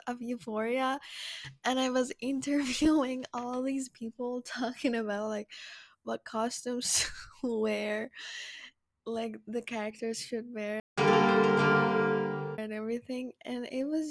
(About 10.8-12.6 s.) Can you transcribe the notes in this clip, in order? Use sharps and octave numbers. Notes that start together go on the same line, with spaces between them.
D3 G3 A#3 A#4
A4
A#4
C5
A#4
D3 G3 A#3 A#4